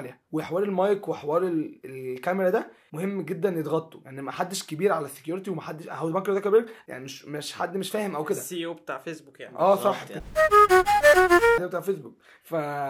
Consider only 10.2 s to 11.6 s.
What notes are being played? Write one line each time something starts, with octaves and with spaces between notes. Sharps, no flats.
D#5
G#4
F#4
G#5
D5
F#4
F4
A#4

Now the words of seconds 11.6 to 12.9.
كده بتاع فيسبوك. ف